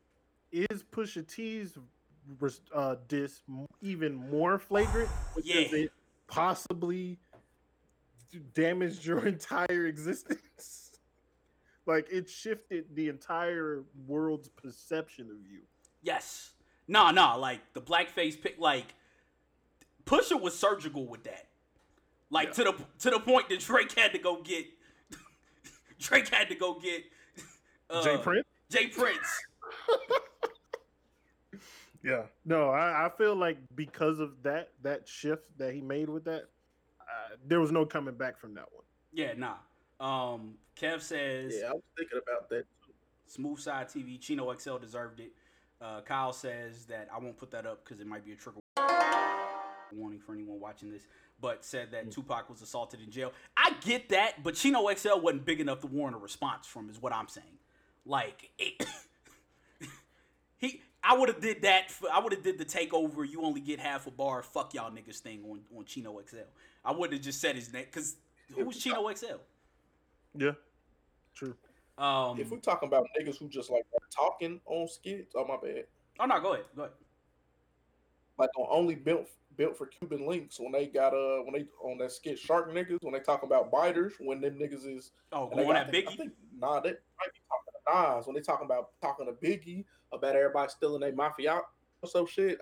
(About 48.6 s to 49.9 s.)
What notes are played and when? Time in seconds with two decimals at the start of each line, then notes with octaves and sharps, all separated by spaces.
48.77 C#4
48.89 F4
49.00 D#4
49.12 G3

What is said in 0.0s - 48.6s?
is Pusha T's uh, diss even more flagrant? Because Yeah. it possibly damaged your entire existence. like it shifted the entire world's perception of you. Yes. Nah, nah. Like the blackface pick. Like Pusha was surgical with that. Like Yeah. to the to the point that Drake had to go get. Drake had to go get. Uh, J. Prince. J. Prince. Yeah. No, I, I feel like because of that that shift that he made with that, uh, there was no coming back from that one. Yeah, nah. Um, Kev says Yeah, I was thinking about that too. Smooth Side TV, Chino XL deserved it. Uh, Kyle says that I won't put that up because it might be a trigger